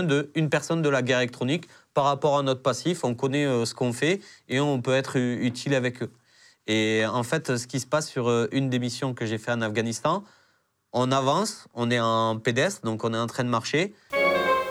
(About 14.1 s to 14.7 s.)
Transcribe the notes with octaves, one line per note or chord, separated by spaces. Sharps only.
F#2 F3 G#3 C#5
C#5
C5
C5